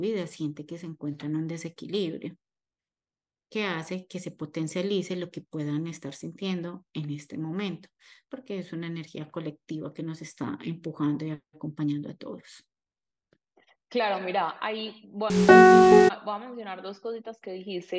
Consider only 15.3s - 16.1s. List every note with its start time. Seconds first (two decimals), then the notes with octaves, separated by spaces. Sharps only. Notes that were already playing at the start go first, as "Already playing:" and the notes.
Already playing: F#3 G#4
15.49 A#3 F#4
15.92 G#4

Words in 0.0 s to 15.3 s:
vida siente que se encuentra en un desequilibrio que hace que se potencialice lo que puedan estar sintiendo en este momento, porque es una energía colectiva que nos está empujando y acompañando a todos. Claro, mira, ahí voy